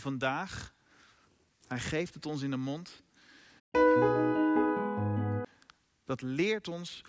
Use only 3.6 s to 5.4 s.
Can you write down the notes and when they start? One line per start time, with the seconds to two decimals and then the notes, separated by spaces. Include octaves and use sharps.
3.74 D#4 B4
3.96 B2
4.02 G#4
4.15 D#4
4.35 D#4
4.55 B3 G#4
4.76 G#3
4.97 G#2
5.16 B3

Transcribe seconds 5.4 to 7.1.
Dat leert ons